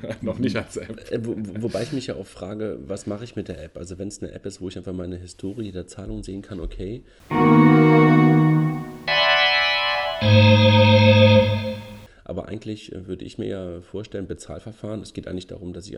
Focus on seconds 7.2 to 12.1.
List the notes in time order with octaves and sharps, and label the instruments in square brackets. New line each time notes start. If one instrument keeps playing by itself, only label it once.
[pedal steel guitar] D#3 [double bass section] A#3 B3 [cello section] F#4
[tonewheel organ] D5 E5 F#5 G#5 B5 C6
G#2 G#3 A3 C5 A#5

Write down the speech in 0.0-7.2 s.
noch nicht als App. Äh, wo, wobei ich mich ja auch frage, was mache ich mit der App? Also wenn es eine App ist, wo ich einfach meine Historie der Zahlung sehen kann, okay.